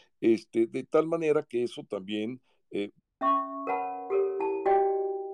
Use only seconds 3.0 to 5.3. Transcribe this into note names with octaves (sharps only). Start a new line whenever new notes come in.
C#4 E5 C#6
A#4 B4 C#5 F#5 A5 B5
G4 A4 A#4 C#5
E4 A5
F#4 G4 D5 D#5 G5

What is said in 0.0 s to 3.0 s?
este, de tal manera que eso también